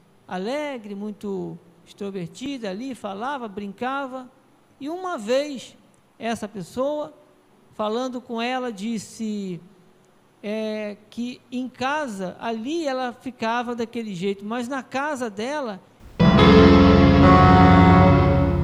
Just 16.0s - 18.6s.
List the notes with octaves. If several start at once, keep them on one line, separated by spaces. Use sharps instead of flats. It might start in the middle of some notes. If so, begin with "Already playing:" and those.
F1 C#2 F3 G3 A3 B4
F2 C#3 A4
G2 F3 F#3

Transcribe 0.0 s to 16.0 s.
alegre, muito extrovertida ali, falava, brincava. E uma vez essa pessoa falando com ela, disse é, que em casa, ali ela ficava daquele jeito, mas na casa dela